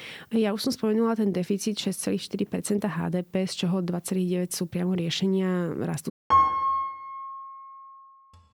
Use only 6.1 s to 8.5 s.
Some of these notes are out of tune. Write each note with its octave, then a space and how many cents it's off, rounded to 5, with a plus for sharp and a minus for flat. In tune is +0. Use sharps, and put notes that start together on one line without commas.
C#6 -45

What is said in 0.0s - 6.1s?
Ja už som spomenula ten deficit 6,4% HDP, z čoho 2,9 sú priamo riešenia rastú